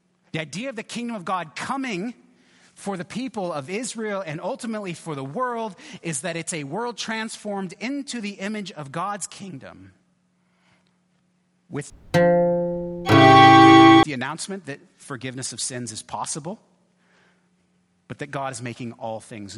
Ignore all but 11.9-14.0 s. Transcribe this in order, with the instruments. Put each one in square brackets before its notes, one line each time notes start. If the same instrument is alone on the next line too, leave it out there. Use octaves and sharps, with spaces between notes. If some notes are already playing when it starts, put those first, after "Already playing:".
[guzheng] F3
[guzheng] A2 C#3 [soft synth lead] E4 [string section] G4 C#6